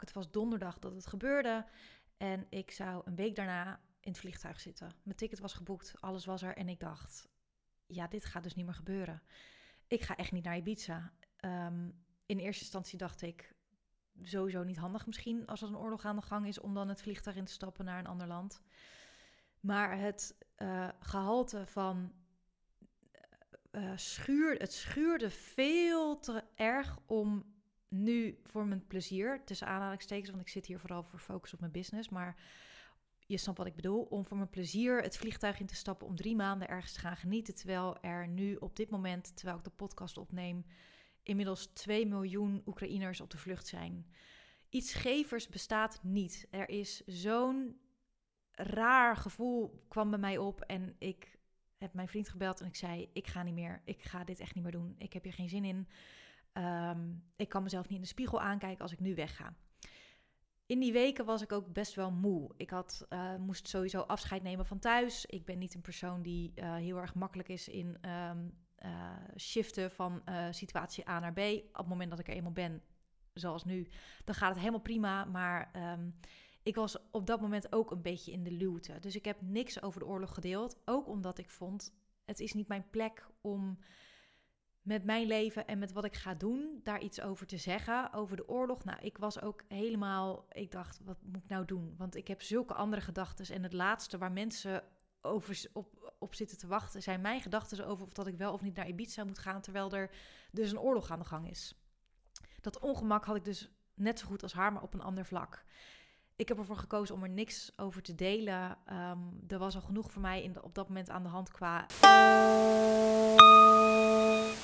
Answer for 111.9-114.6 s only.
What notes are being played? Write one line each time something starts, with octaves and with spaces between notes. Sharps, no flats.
A3 G4
D#6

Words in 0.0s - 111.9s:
Het was donderdag dat het gebeurde en ik zou een week daarna in het vliegtuig zitten. Mijn ticket was geboekt, alles was er en ik dacht, ja, dit gaat dus niet meer gebeuren. Ik ga echt niet naar Ibiza. Um, in eerste instantie dacht ik, sowieso niet handig misschien als er een oorlog aan de gang is om dan het vliegtuig in te stappen naar een ander land. Maar het uh, gehalte van uh, schuur, het schuurde veel te erg om nu voor mijn plezier, tussen aanhalingstekens, want ik zit hier vooral voor focus op mijn business, maar je snapt wat ik bedoel, om voor mijn plezier het vliegtuig in te stappen om drie maanden ergens te gaan genieten, terwijl er nu op dit moment, terwijl ik de podcast opneem, inmiddels 2 miljoen Oekraïners op de vlucht zijn. Iets gevers bestaat niet. Er is zo'n raar gevoel kwam bij mij op en ik heb mijn vriend gebeld en ik zei: Ik ga niet meer. Ik ga dit echt niet meer doen. Ik heb hier geen zin in. Ehm, ik kan mezelf niet in de spiegel aankijken als ik nu wegga. In die weken was ik ook best wel moe. Ik had, uh, moest sowieso afscheid nemen van thuis. Ik ben niet een persoon die uh, heel erg makkelijk is in um, shiften van situatie A naar B. Op het moment dat ik er eenmaal ben, zoals nu, dan gaat het helemaal prima. Maar um, ik was op dat moment ook een beetje in de luwte. Dus ik heb niks over de oorlog gedeeld. Ook omdat ik vond, het is niet mijn plek om met mijn leven en met wat ik ga doen, daar iets over te zeggen. Over de oorlog. Nou, ik was ook helemaal. Ik dacht, wat moet ik nou doen? Want ik heb zulke andere gedachten. En het laatste waar mensen over, op, op zitten te wachten, zijn mijn gedachten over of dat ik wel of niet naar Ibiza moet gaan. Terwijl er dus een oorlog aan de gang is. Dat ongemak had ik dus net zo goed als haar, maar op een ander vlak ik heb ervoor gekozen om er niks over te delen. Um, er was al genoeg voor mij in op dat moment aan de hand qua